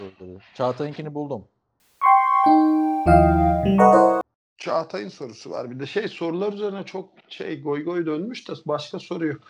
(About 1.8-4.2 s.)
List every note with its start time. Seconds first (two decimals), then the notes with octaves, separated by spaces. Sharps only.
2.01 G5 C6 C#6
2.44 D#4 G5
3.06 D#2 F3 E4 D#5 F5 G5
3.63 C3 G3
3.78 A4 B4 D#5 F#5 A#5 C#6
3.93 E4 A#4 C5 C#5 D#5 F#5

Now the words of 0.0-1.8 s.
soruları. Çağatay'ınkini buldum.